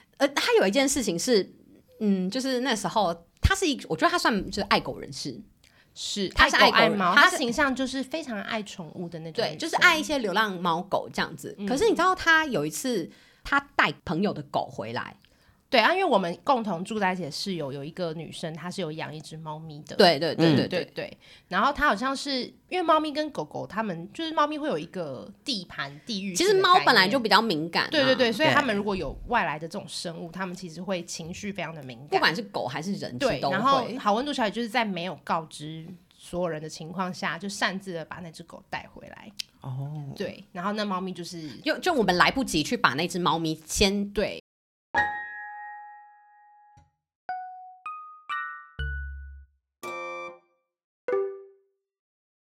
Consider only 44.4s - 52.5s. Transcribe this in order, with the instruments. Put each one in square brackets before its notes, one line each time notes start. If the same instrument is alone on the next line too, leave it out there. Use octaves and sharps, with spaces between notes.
[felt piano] G#5 G#6 A#6
[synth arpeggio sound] F#5
D#6
D6 E6 F#6 A#6
C#2 F#6
[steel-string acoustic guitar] F2 C4 [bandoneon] D6
[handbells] G4 B4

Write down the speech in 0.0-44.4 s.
呃，他有一件事情是，嗯，就是那时候他是一，我觉得他算就是爱狗人士，是他是爱爱狗他形象就是非常爱宠物的那种对，就是爱一些流浪猫狗这样子。可是你知道，他有一次他带朋友的狗回来，对啊，因为我们共同住在一起的室友有一个女生，她是有养一只猫咪的。对对对嗯对对对对，然后她好像是因为猫咪跟狗狗，它们就是猫咪会有一个地盘地域其。实猫本来就比较敏感、啊，对对对，所以对它们如果有外来的这种生物，它们其实会情绪非常的敏感不。管是狗还是人，对，然后。好温度小姐就是在没有告知所有人的情况下，就擅自的把那只狗带回来。哦，对，然后那猫咪就是就就我们来不及去把那只猫咪先对。